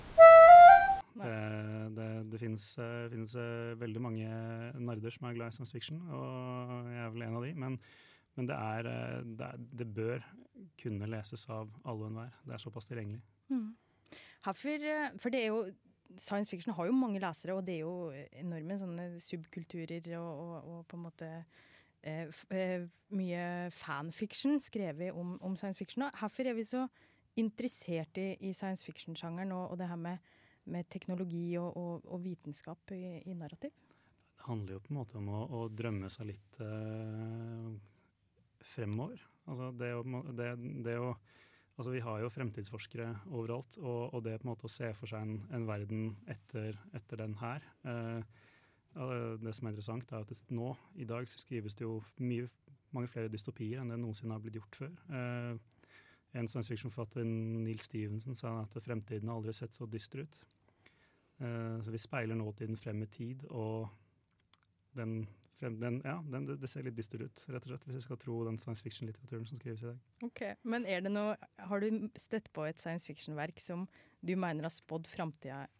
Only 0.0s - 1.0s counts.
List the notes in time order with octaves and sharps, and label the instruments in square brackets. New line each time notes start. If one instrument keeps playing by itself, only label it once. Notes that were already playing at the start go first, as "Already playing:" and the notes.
[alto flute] E5
F5
G5